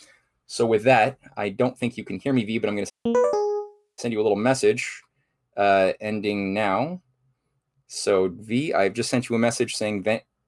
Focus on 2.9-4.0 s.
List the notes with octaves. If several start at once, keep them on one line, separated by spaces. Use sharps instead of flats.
A#3
B4
D5
G#4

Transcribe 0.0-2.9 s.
So, with that, I don't think you can hear me, V, but I'm going to